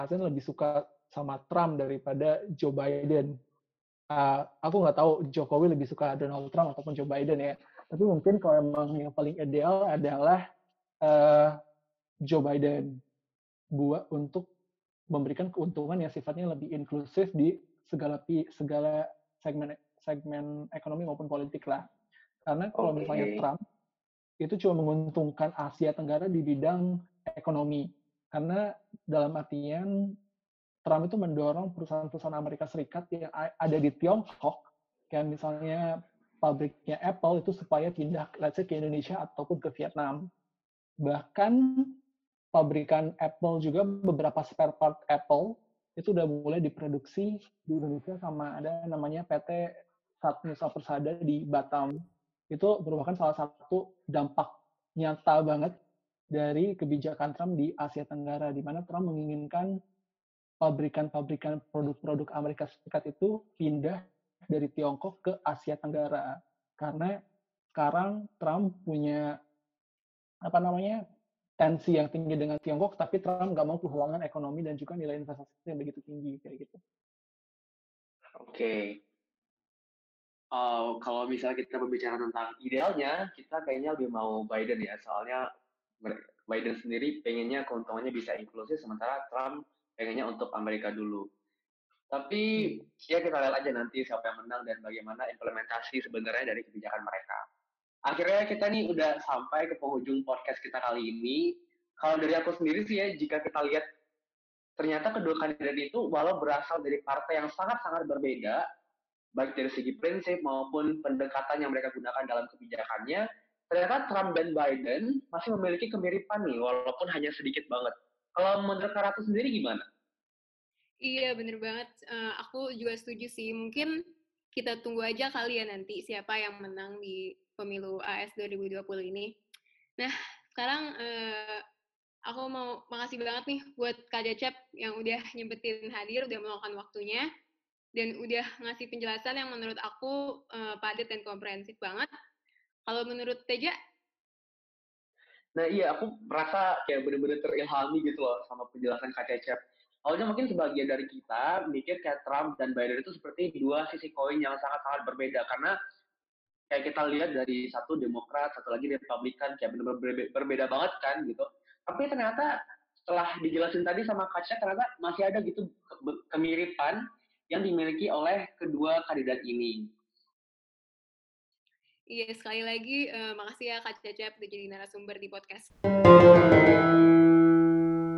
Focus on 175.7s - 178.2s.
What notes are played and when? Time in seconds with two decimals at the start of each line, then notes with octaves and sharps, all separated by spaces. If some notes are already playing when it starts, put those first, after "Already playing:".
175.84 G3
176.05 F3
176.20 F3
176.35 E3
176.52 D#3
176.66 E3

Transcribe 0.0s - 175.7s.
ASEAN lebih suka sama Trump daripada Joe Biden. Uh, aku nggak tahu Jokowi lebih suka Donald Trump ataupun Joe Biden ya. Tapi mungkin kalau emang yang paling ideal adalah uh, Joe Biden buat untuk memberikan keuntungan yang sifatnya lebih inklusif di segala segala segmen segmen ekonomi maupun politik lah. Karena kalau okay. misalnya Trump itu cuma menguntungkan Asia Tenggara di bidang ekonomi. Karena dalam artian Trump itu mendorong perusahaan-perusahaan Amerika Serikat yang ada di Tiongkok, kayak misalnya pabriknya Apple itu supaya pindah, let's say, ke Indonesia ataupun ke Vietnam. Bahkan pabrikan Apple juga beberapa spare part Apple itu udah mulai diproduksi di Indonesia sama ada namanya PT Satnusa Persada di Batam. Itu merupakan salah satu dampak nyata banget dari kebijakan Trump di Asia Tenggara, di mana Trump menginginkan pabrikan-pabrikan produk-produk Amerika Serikat itu pindah dari Tiongkok ke Asia Tenggara. Karena sekarang Trump punya apa namanya tensi yang tinggi dengan Tiongkok, tapi Trump nggak mau kehilangan ekonomi dan juga nilai investasi yang begitu tinggi kayak gitu. Oke. Okay. Uh, kalau misalnya kita berbicara tentang idealnya, kita kayaknya lebih mau Biden ya, soalnya Biden sendiri pengennya keuntungannya bisa inklusif, sementara Trump pengennya untuk Amerika dulu. Tapi ya kita lihat aja nanti siapa yang menang dan bagaimana implementasi sebenarnya dari kebijakan mereka akhirnya kita nih udah sampai ke penghujung podcast kita kali ini. Kalau dari aku sendiri sih ya, jika kita lihat ternyata kedua kandidat itu walau berasal dari partai yang sangat-sangat berbeda, baik dari segi prinsip maupun pendekatan yang mereka gunakan dalam kebijakannya, ternyata Trump dan Biden masih memiliki kemiripan nih, walaupun hanya sedikit banget. Kalau menurut Karatu sendiri gimana? Iya, bener banget. Uh, aku juga setuju sih. Mungkin kita tunggu aja kali ya nanti siapa yang menang di pemilu AS 2020 ini. Nah, sekarang uh, aku mau makasih banget nih buat Kak Cecep yang udah nyempetin hadir, udah meluangkan waktunya, dan udah ngasih penjelasan yang menurut aku uh, padat dan komprehensif banget. Kalau menurut Teja? Nah iya, aku merasa kayak bener-bener terilhami gitu loh sama penjelasan Kak Cecep awalnya mungkin sebagian dari kita mikir kayak Trump dan Biden itu seperti dua sisi koin yang sangat-sangat berbeda karena kayak kita lihat dari satu Demokrat, satu lagi Republikan kayak benar-benar berbeda, banget kan gitu. Tapi ternyata setelah dijelasin tadi sama Kaca ternyata masih ada gitu kemiripan yang dimiliki oleh kedua kandidat ini. Iya, sekali lagi uh, makasih ya Kak Cecep udah jadi narasumber di podcast